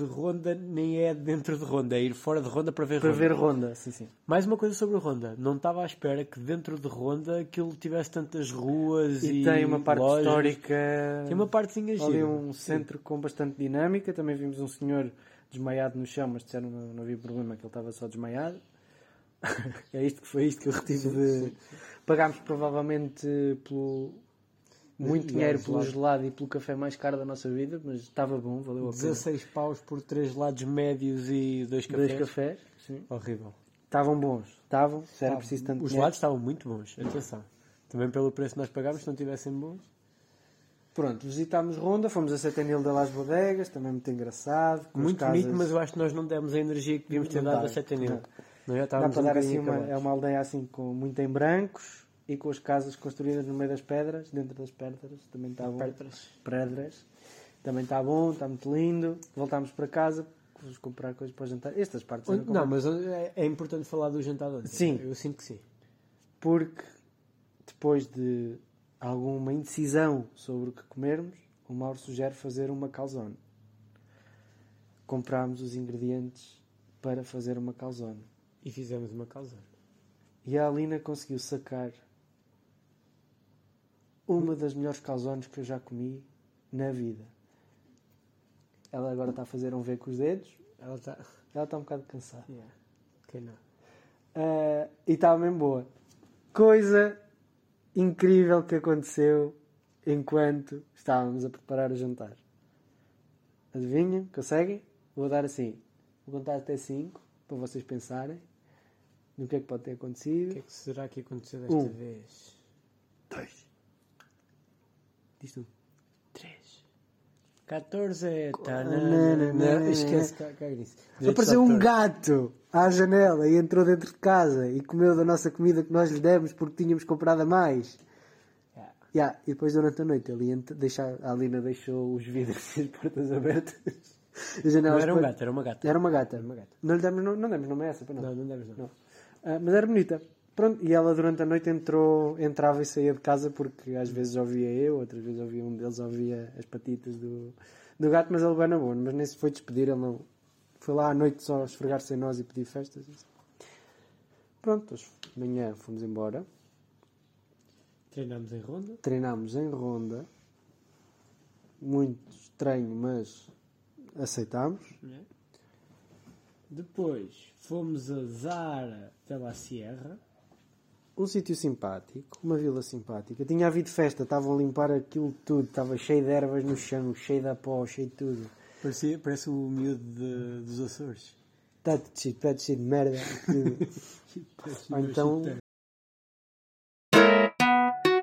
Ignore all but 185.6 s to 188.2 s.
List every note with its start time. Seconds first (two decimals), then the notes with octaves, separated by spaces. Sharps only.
187.13 G#3 A#3 E4 A4 A#4 C#5
187.60 B3
188.05 F#4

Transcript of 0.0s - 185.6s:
Ronda nem é dentro de Ronda, é ir fora de Ronda para ver Para Ronda. ver Ronda, sim, sim. Mais uma coisa sobre Ronda. Não estava à espera que dentro de Ronda aquilo tivesse tantas ruas e, E, tem uma parte lojas. histórica. Tem uma partezinha Ali gira. um centro com bastante dinâmica. Também vimos um senhor desmaiado no chão, mas disseram que não, não havia problema, que ele estava só desmaiado. É isto que foi isto que eu retive de. Pagámos provavelmente pelo. Muito dinheiro pelo gelado. e pelo café mais caro da nossa vida, mas estava bom, valeu a pena. 16 paus por 3 lados médios e 2 cafés. Dois cafés, sim. Horrível. Estavam bons, estavam, se era preciso tanto Os dinheiro. lados estavam muito bons, atenção. Também pelo preço que nós pagámos, se não tivessem bons. Pronto, visitámos Ronda, fomos a Setenil de Las Bodegas, também muito engraçado. Muito casas- bonito, mas eu acho que nós não demos a energia que devíamos ter dado a Setenil. Não. Nós já Dá para um dar assim uma, é uma aldeia assim com muito em brancos e com as casas construídas no meio das pedras, dentro das pedras, também está bom. Pedras. Pedras. Também está bom, está muito lindo. Voltámos para casa, vamos comprar coisas para o jantar. Estas partes eram Não, mas é, é importante falar do jantar de ontem. Sim. Eu sinto que sim. porque depois de alguma indecisão sobre o que comermos, o Mauro sugere fazer uma calzone. Comprámos os ingredientes para fazer uma calzone. E fizemos uma calzone. E a Alina conseguiu sacar uma das melhores calzones que eu já comi na vida. Ela agora está a fazer um V com os dedos. Ela está. Ela está um bocado cansada. Yeah. Quem não? Ah, e estava bem boa. Coisa incrível que aconteceu enquanto estávamos a preparar o jantar. Adivinham? Conseguem? Vou dar assim. Vou contar até 5 para vocês pensarem no que é que pode ter O acontecido. que é que será que aconteceu desta Um. vez? Dois. Diz tu. 3. 14. Tá, não, não, não, não, Esquece, caga nisso. Apareceu um gato à janela e entrou dentro de casa e comeu da nossa comida que nós lhe demos porque tínhamos comprado a mais. Yeah. Yeah, e depois durante a noite ele a Alina deixou os vidros e as portas abertas. As Não janelas era um gato, era uma gata. Era uma gata. Era uma gata. Não lhe demos, não, não demos nome a essa, para não. Não, não deves não. Não. Ah, mas era bonita. Pronto, e ela durante a noite entrou, entrava e saía de casa porque às vezes ouvia eu, outras vezes ouvia um deles, ouvia as patitas do, do gato, mas ele bem na boa, mas nem se foi despedir, ele não. Foi lá à noite só esfregar-se em nós e pedir festas. pronto, hoje de manhã fomos embora, Treinámos em ronda. treinámos em ronda, muito estranho, mas aceitámos. né? Depois fomos a Zara de la Sierra. Um sítio simpático, uma vila simpática. Tinha havido festa, estavam a limpar aquilo tudo, estava cheio de ervas no chão, cheio de pó, cheio de tudo. Parecia, parece o miúdo de- dos Açores. Está cheio, está cheio de merda. Ou então,